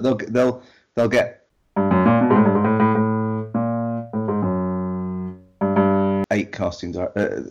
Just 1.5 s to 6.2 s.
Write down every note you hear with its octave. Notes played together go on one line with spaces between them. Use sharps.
G2
F#2
A#2
B2
G#2
A2
G2
G#2
A2
A2
A2
A#2
A2
G#2
F#2
G2
G2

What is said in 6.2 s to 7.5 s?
eight casting uh,